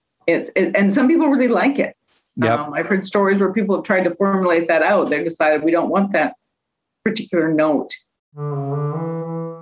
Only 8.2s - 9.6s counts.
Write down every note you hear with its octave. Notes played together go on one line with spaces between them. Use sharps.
D3
C#3
D3
E3
E3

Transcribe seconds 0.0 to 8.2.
It's it, and some people really like it. Yep. Um, I've heard stories where people have tried to formulate that out. They decided we don't want that particular note